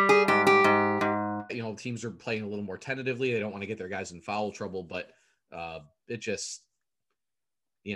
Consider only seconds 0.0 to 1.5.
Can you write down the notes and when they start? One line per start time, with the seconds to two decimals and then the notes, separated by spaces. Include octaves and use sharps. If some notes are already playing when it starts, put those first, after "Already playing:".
Already playing: G3
0.09 G#4
0.28 G#2 G4
0.47 G4
0.64 G#2
1.01 G#2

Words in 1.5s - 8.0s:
You know, teams are playing a little more tentatively. They don't want to get their guys in foul trouble, but uh, it just, you